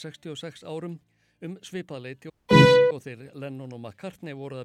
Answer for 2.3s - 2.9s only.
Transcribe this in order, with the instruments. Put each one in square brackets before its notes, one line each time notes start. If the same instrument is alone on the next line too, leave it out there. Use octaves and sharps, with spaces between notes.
[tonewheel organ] C#3 E3 G#3 [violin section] B4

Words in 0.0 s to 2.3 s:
66 árum um svipaðleiti